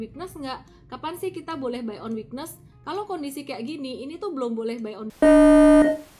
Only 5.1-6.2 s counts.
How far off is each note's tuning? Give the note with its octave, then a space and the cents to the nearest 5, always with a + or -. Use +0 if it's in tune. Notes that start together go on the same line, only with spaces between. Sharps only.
D4 +0 D#5 +0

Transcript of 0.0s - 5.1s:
weakness nggak? Kapan sih kita boleh buy on weakness? Kalau kondisi kayak gini ini tuh belum boleh buy on